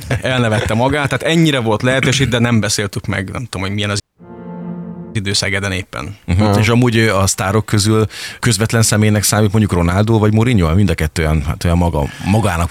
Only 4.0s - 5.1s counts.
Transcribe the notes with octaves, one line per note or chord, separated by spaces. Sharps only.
A#1 E2 A#2 F3 A3 A#3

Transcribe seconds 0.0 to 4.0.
elnevette magát, tehát ennyire volt lehetőség, de nem beszéltük meg, nem tudom, hogy milyen az